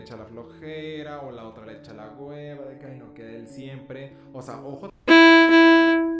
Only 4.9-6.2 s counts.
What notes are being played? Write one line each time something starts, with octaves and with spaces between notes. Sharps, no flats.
E4
E4